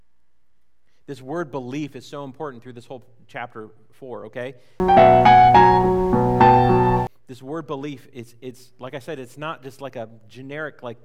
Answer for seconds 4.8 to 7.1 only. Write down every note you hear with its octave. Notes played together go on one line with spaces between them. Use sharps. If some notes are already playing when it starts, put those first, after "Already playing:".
Already playing: F#3
G5
B2 E5 F#5
B2 F#5 G#5
F#3 G#5 A#5
F#3
B2
B2 G5 A5
F#3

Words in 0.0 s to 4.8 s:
This word belief is so important through this whole chapter 4, okay?